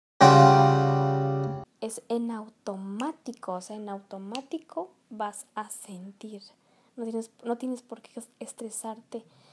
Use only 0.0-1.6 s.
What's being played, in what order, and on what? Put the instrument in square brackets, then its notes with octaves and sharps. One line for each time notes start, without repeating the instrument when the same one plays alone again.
[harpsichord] C#3 G3 F4 F#4 G5